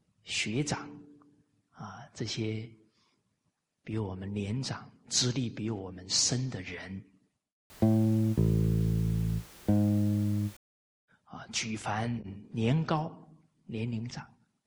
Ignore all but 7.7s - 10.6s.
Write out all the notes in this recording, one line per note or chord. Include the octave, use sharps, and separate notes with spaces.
A2
A1
G#2